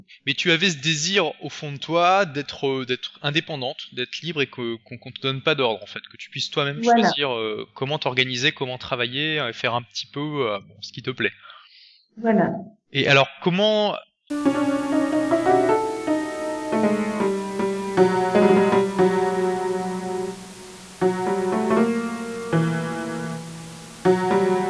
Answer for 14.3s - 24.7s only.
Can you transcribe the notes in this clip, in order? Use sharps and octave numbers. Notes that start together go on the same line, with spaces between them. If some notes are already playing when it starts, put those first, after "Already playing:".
Already playing: D4
C#4
D4
D#4
D#4
E4
F#4
G4
A4
D#4
A3
G#3
G3
G3
F#3
G#3
G3
F#3
G3
G3
F#3
F#3
G3
A3
A3
A#3
E3
F#3
G3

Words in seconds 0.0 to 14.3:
Mais tu avais ce désir au fond de toi d'être euh, d'être indépendante, d'être libre et qu'on qu'on te donne pas d'ordre en fait, que tu puisses toi-même Voilà. choisir euh, comment t'organiser, comment travailler et faire un petit peu euh, bon, ce qui te plaît. Voilà. Et alors comment